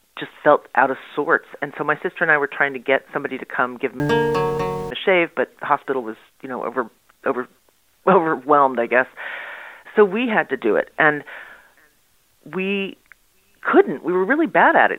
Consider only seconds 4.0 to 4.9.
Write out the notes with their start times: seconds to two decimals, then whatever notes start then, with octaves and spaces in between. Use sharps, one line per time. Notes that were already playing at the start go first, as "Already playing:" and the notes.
Already playing: D3
4.09 A#3
4.34 F#3
4.59 F#3